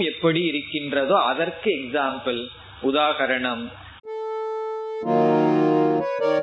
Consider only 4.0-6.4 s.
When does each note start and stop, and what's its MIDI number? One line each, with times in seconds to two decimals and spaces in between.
4.06 5.02 69
5.04 5.99 51
5.04 5.99 54
5.04 5.99 58
5.04 5.99 63
5.04 5.99 65
5.99 6.18 71
5.99 6.18 73
6.20 6.38 51
6.20 6.38 70
6.20 6.38 73
6.20 6.38 74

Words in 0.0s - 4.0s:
எப்படி இருக்கின்றதோ அதற்கு எக்ஸாம்பிள் உதாகரணம்.